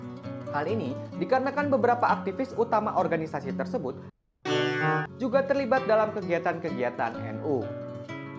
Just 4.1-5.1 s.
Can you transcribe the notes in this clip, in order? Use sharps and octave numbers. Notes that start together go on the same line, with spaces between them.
B2 D3 F#4
D#3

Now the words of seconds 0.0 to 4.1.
Hal ini dikarenakan beberapa aktivis utama organisasi tersebut